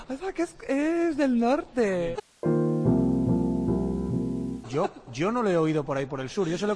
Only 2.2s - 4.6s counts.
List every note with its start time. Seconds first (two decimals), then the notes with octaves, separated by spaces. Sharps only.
2.43 D#3 A#3 F4 C5
2.85 C2 C3 F3 A#3
3.27 C2 C3 F3 A#3
3.67 C2 C3 F3 A#3
4.10 C2 C3 F3 A#3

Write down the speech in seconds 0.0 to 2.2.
O sea, que es, es, del norte.